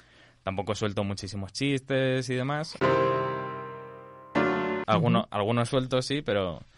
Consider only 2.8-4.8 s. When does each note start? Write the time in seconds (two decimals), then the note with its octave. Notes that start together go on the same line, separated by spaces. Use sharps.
2.81 C3 D#3 G3 C4 E4
4.35 D3 F#3 A3 D4 F4